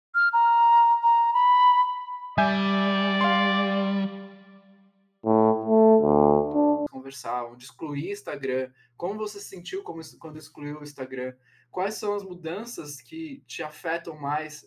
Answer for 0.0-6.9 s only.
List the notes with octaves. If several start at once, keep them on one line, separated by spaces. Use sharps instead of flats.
F6
A#5
A#5
B5
G3 D5 E5 G#5 G6
F5 C6
A2
A3
D2
D4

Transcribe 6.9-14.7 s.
conversavam, de excluir Instagram, como você se sentiu quando excluiu o Instagram, quais são as mudanças que te afetam mais,